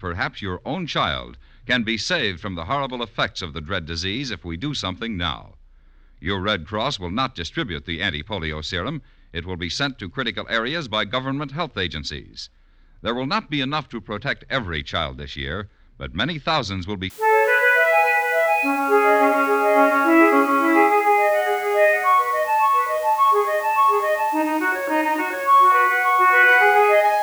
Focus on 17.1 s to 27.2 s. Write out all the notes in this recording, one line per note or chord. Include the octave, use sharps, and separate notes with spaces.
A4
C#5
B4
B4
E5
G#5
B4
B4
E5
G#5
C#4
C#4
G#4
D#5
C#4
C#4
G#4
D#5
C#4
C#4
E4
G#4
C#4
C#4
E4
G#4
G#4
G#4
D#5
F#5
G#4
G#4
D#5
F#5
C#6
B4
D#5
A5
C#6
B4
D#5
A5
C#6
G#4
D#5
A5
C#6
G#4
D#5
A5
D#4
D#4
F#4
C#5
D#4
D#4
F#4
C#5
C#6
F#4
B4
F#5
C#6
F#4
B4
F#5
G#4
G#4
D#5
G#5